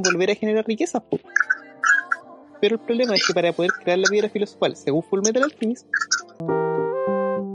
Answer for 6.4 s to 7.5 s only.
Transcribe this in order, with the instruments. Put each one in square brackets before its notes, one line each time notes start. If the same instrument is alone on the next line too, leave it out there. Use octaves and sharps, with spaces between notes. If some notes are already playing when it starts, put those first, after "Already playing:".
Already playing: [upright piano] E3
[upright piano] G4 [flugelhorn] A#4
[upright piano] G4
[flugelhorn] C5
[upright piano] G3
G3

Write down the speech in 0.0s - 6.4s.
volver a generar riquezas, po. Pero el problema es que para poder crear la piedra filosofal, según Full Metal Alchemist,